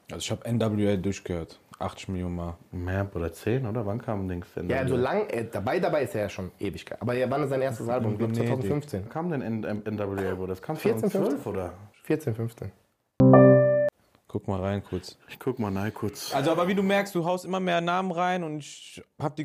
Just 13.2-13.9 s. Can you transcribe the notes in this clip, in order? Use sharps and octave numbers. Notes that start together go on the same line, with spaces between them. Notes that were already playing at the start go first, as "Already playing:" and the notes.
Already playing: C3 G3 C4
D5